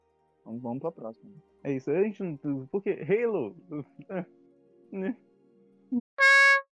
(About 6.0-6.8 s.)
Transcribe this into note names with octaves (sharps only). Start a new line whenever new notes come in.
C#5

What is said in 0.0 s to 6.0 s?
Vamos, vamos pra próxima. É isso, a gente não. Porque Halo. né?